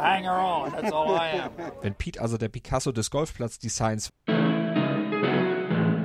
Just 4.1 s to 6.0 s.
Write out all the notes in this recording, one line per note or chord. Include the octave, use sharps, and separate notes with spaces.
C#3 E3 A3 E4
C#3 G#3 D#4
G#4
C#3 F#3 B3 E4 F#4
A2 E3 G#3